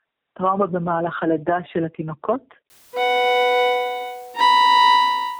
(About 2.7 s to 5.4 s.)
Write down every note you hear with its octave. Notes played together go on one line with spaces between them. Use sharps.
B4 F#5
A#5 B5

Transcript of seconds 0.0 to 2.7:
טראומה במהלך הלידה של התינוקות,